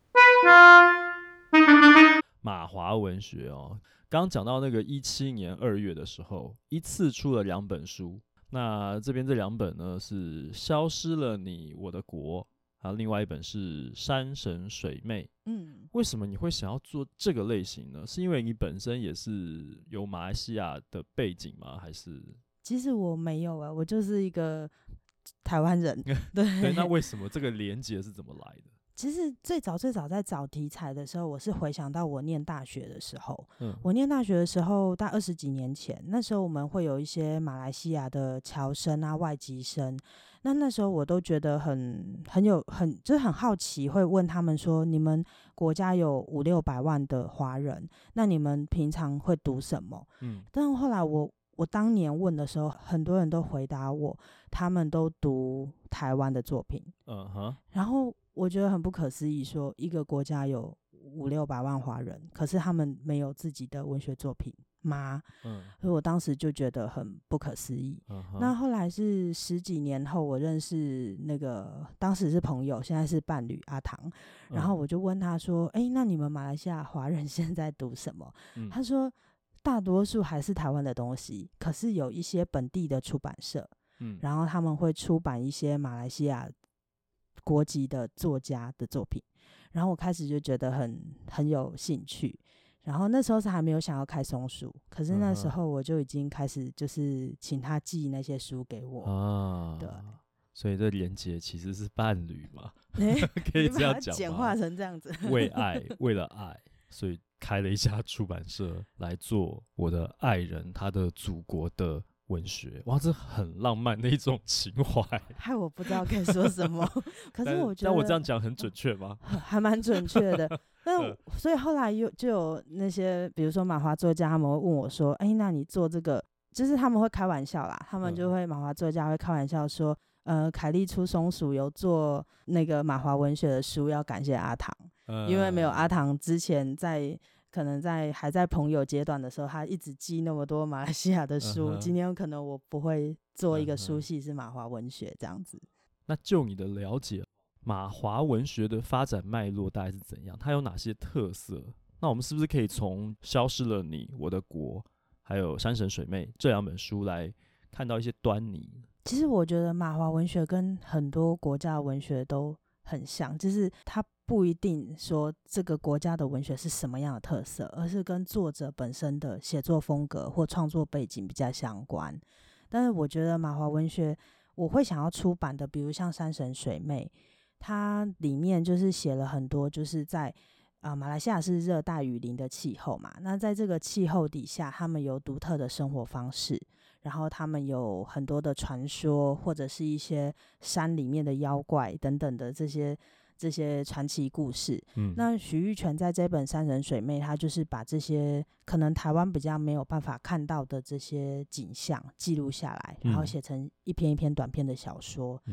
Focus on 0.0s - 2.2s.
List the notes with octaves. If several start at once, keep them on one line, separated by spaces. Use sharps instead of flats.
B4
F4
D#4
D4
D4
D#4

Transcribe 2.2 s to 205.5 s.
马华文学哦，刚刚讲到那个一七年二月的时候，一次出了两本书。那这边这两本呢是《消失了你我的国》，还有另外一本是《山神水魅》。嗯，为什么你会想要做这个类型呢？是因为你本身也是有马来西亚的背景吗？还是？其实我没有啊，我就是一个台湾人。对对，那为什么这个连结是怎么来的？其实最早最早在找题材的时候，我是回想到我念大学的时候。嗯，我念大学的时候，大概二十几年前，那时候我们会有一些马来西亚的侨生啊、外籍生。那那时候我都觉得很很有很就是很好奇，会问他们说：“你们国家有五六百万的华人，那你们平常会读什么？”嗯，但后来我我当年问的时候，很多人都回答我，他们都读台湾的作品。嗯哼，然后。我觉得很不可思议，说一个国家有五六百万华人，可是他们没有自己的文学作品吗？嗯，所以我当时就觉得很不可思议。嗯、那后来是十几年后，我认识那个当时是朋友，现在是伴侣阿唐，然后我就问他说：“哎、嗯欸，那你们马来西亚华人 现在读什么？”嗯、他说：“大多数还是台湾的东西，可是有一些本地的出版社，嗯，然后他们会出版一些马来西亚。”国籍的作家的作品，然后我开始就觉得很很有兴趣，然后那时候是还没有想要开松鼠，可是那时候我就已经开始就是请他寄那些书给我啊，对，所以这连接其实是伴侣嘛， 欸、可以这样讲，简化成这样子，为爱，为了爱，所以开了一家出版社来做我的爱人他的祖国的。文学哇，这很浪漫的一种情怀，害我不知道该说什么。可是我觉得，但我这样讲很准确吗？还蛮准确的。那所以后来又就有那些，比如说马华作家，他们会问我说：“哎、欸，那你做这个，就是他们会开玩笑啦。他们就会马华作家会开玩笑说：‘呃，凯莉出松鼠有做那个马华文学的书，要感谢阿唐，因为没有阿唐之前在。’”可能在还在朋友阶段的时候，他一直寄那么多马来西亚的书。Uh. 今天有可能我不会做一个书系是马华文学这样子。那就你的了解，马华文学的发展脉络大概是怎样？它有哪些特色？那我们是不是可以从《消失了你我的国》还有《山神水妹》这两本书来看到一些端倪？其实我觉得马华文学跟很多国家的文学都很像，就是它。不一定说这个国家的文学是什么样的特色，而是跟作者本身的写作风格或创作背景比较相关。但是我觉得马华文学，我会想要出版的，比如像《山神水妹》，它里面就是写了很多，就是在啊、马来西亚是热带雨林的气候嘛，那在这个气候底下，他们有独特的生活方式，然后他们有很多的传说，或者是一些山里面的妖怪等等的这些。这些传奇故事，嗯，那许玉泉在这本《山人水妹》，他就是把这些可能台湾比较没有办法看到的这些景象记录下来，然后写成一篇一篇短篇的小说。